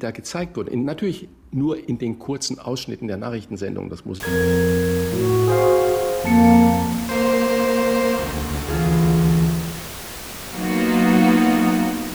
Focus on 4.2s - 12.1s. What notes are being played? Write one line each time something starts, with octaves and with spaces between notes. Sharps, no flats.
F2 A#4 G#6
A2 F#4
G#4 C5 F5
F2 A#3 A5 C#7
A#3 C5
D2
E3 F4 G#4
F#3 A#3 B3 D#4 F4 F#4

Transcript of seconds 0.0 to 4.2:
da gezeigt wurden, natürlich nur in den kurzen Ausschnitten der Nachrichtensendung, das muss